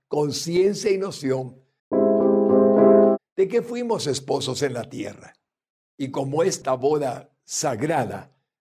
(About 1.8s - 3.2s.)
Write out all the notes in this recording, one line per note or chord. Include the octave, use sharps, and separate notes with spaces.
G#3 C4 E4 G4
G#3 C4 E4 G4
G#3 C4 E4 G4
G#3 C4 E4 G4